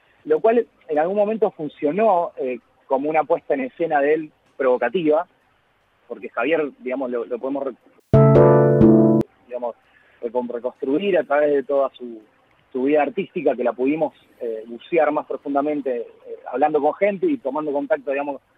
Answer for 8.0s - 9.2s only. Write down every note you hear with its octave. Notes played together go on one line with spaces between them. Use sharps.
C#3 A3 A4 E5
F4 F#4 A4 B4 D5
A3 D4 E4 F4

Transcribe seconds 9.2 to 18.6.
digamos, reconstruir a través de toda su, vida artística, que la pudimos eh, bucear más profundamente, eh, hablando con gente y tomando contacto, digamos,